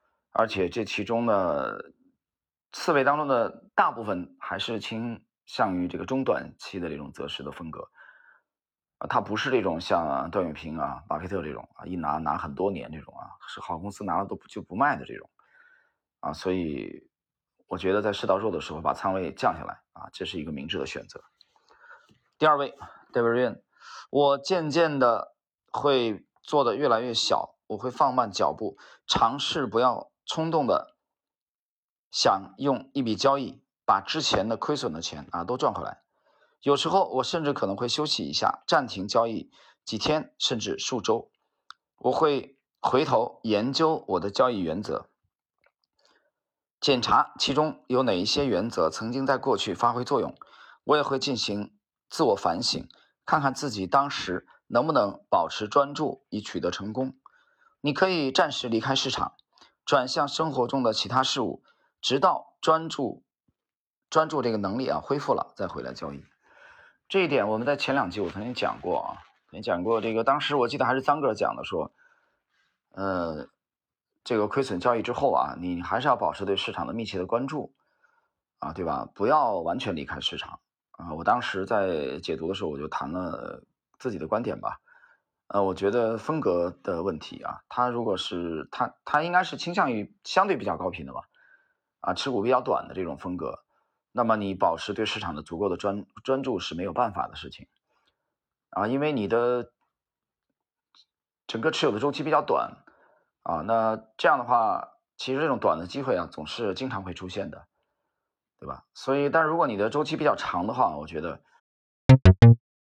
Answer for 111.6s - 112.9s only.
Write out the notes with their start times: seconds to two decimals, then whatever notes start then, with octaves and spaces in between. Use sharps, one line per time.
112.09 C3
112.25 F#2
112.42 A#2